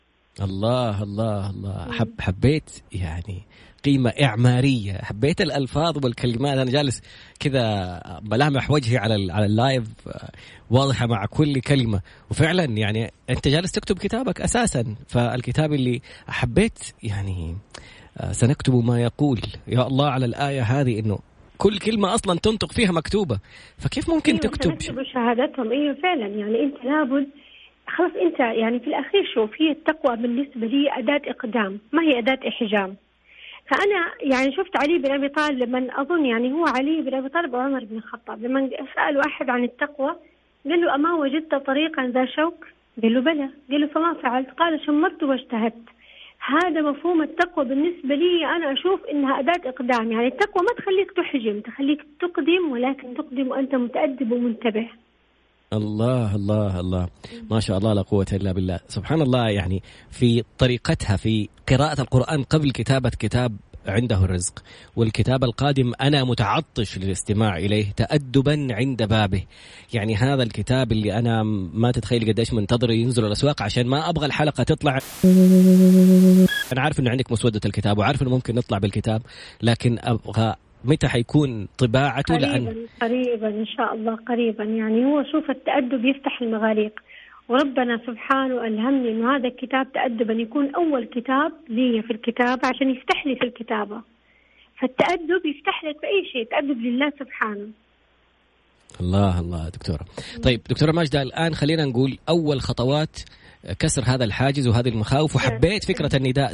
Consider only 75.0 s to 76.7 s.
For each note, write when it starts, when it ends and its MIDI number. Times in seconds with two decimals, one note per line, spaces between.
75.24 76.46 54
76.48 76.62 92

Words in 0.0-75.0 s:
الله الله الله. حب حبيت يعني قيمة إعمارية. حبيت الألفاظ والكلمات. أنا جالس كذا ملامح وجهي على على اللايف واضحة مع كل كلمة. وفعلا يعني أنت جالس تكتب كتابك أساسا. فالكتاب اللي حبيت يعني سنكتب ما يقول. يا الله على الآية هذه إنه كل كلمة أصلا تنطق فيها مكتوبة. فكيف ممكن أيوة تكتب؟ سنكتب شهادتهم. أيوة فعلا. يعني أنت لابد خلاص أنت يعني في الأخير شوف هي التقوى بالنسبة لي أداة إقدام ما هي أداة إحجام. فأنا يعني شفت علي بن أبي طالب لما أظن يعني هو علي بن أبي طالب وعمر بن الخطاب لما سأل واحد عن التقوى قال له أما وجدت طريقا ذا شوك؟ قال له بلى. قال له فما فعلت؟ قال شمرت واجتهدت. هذا مفهوم التقوى بالنسبة لي أنا أشوف إنها أداة إقدام. يعني التقوى ما تخليك تحجم تخليك تقدم ولكن تقدم وأنت متأدب ومنتبه. الله الله الله. ما شاء الله لا قوة إلا بالله. سبحان الله يعني في طريقتها في قراءة القرآن قبل كتابة كتاب عنده الرزق. والكتاب القادم أنا متعطش للاستماع إليه تأدبا عند بابه. يعني هذا الكتاب اللي أنا ما تتخيل قديش منتظر ينزل الأسواق عشان ما أبغى الحلقة تطلع.